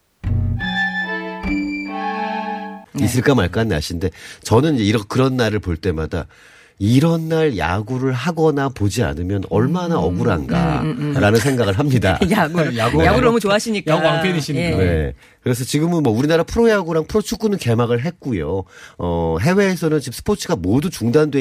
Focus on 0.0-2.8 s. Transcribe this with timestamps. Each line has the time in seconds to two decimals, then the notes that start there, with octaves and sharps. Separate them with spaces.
0.24 F#1 B2
0.60 F#3 G5 G#5 A6
1.05 E4 A4
1.43 G3 D4 D7
1.90 A3 G5 G#5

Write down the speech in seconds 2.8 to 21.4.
네. 있을까 말까 하는 날씨인데 저는 이제 이런 그런 날을 볼 때마다 이런 날 야구를 하거나 보지 않으면 얼마나 억울한가라는 생각을 합니다. 야구, 야구. 야구 를 너무 좋아하시니까. 야구 왕팬이시니까. 네. 그래서 지금은 뭐 우리나라 프로야구랑 프로축구는 개막을 했고요. 어, 해외에서는 지금 스포츠가 모두 중단돼